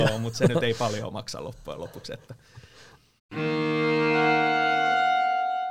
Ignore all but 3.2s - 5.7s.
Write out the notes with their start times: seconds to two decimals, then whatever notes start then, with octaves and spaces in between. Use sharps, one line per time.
3.33 D#3 A#3
4.12 F5 F#5